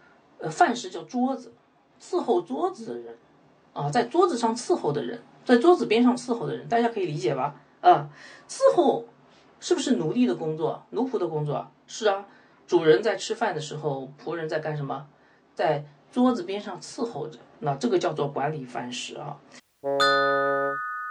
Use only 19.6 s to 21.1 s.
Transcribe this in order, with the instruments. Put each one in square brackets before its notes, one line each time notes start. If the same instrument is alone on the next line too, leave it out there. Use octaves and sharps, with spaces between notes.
[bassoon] C#3
[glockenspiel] D#6 F#6 A6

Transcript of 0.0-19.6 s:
呃，范式叫桌子，伺候桌子的人。啊，在桌子上伺候的人，在桌子边上伺候的人，大家可以理解吧？啊，伺候是不是奴隶的工作，奴仆的工作？是啊，主人在吃饭的时候，仆人在干什么？在桌子边上伺候着。那这个叫做管理饭食啊。